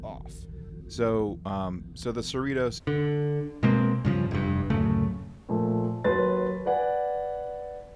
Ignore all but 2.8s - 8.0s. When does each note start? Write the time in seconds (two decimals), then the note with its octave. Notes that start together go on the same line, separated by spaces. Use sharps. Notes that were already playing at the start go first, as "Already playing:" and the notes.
2.87 D3
3.63 B2 G#3 A#3 C4
4.05 G2 C#3 F3
4.31 F1 G2
4.70 D1 F#2 C#3 A3
5.49 A#2 F3 A3
6.04 D#2 F#3 B4 C6 A6
6.66 B4 D5 F#5 G#5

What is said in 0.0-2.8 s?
off. So, um, so the Cerritos